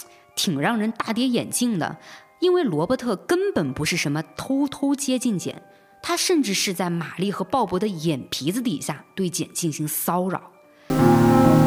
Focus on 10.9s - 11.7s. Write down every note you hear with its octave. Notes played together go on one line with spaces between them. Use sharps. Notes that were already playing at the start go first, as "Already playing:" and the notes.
Already playing: D#3 C4 G4
A#2
A#2
C4
D#3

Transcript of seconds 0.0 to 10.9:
挺让人大跌眼镜的，因为罗伯特根本不是什么偷偷接近简，他甚至是在玛丽和鲍勃的眼皮子底下对简进行骚扰。